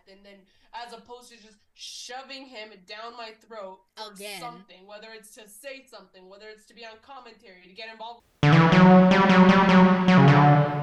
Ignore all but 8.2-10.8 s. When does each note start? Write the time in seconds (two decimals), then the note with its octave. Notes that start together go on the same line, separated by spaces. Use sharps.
8.43 D3
8.53 E3
8.72 F#3
9.11 G3
9.29 F#3
9.49 G3
9.69 F#3
10.08 F#3
10.18 C#3
10.28 D3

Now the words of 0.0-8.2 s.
and then as opposed to just shoving him down my throat for Again. something, whether it's to say something, whether it's to be on commentary, to get involved